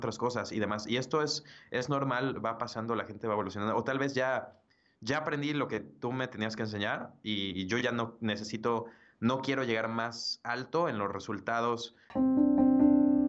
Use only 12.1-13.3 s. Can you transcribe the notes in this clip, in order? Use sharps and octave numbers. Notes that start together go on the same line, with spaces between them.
C4
D4
C4
D4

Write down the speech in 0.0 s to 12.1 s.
otras cosas y demás. Y esto es, es normal, va pasando, la gente va evolucionando. O tal vez ya, ya aprendí lo que tú me tenías que enseñar y, y yo ya no necesito, no quiero llegar más alto en los resultados